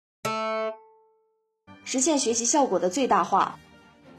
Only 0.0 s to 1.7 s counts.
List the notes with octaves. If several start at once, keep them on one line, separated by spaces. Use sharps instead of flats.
A3